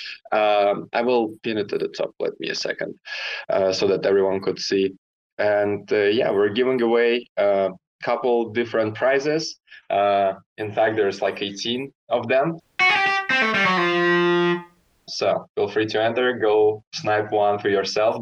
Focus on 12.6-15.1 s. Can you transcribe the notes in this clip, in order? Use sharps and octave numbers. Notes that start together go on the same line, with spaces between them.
F#4
G#4
G4
G4
C4
A3
G3
F#3
F3